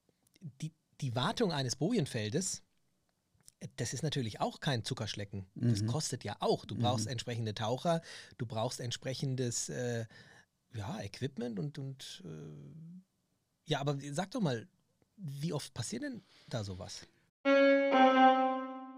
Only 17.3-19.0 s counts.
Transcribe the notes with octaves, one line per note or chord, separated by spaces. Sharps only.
C#4
C4